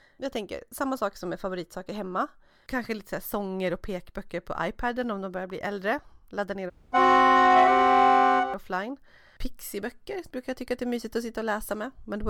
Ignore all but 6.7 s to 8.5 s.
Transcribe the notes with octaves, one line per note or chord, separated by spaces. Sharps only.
C4 F#4 F#5
E5
C4 G4 F#5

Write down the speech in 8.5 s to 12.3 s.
offline. Pixiböcker brukar jag tycka att det är mysigt att sitta och läsa med, men då